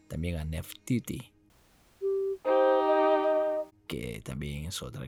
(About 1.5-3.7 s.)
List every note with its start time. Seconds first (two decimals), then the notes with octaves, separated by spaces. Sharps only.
2.02 G4
2.45 D#4 G4 C5
2.88 D#5
3.23 D#5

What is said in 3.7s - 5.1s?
que también es otra